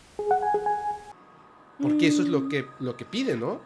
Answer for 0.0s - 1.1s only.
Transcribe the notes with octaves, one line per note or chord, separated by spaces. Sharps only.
G#4
F#5
G#5
G#4
G#5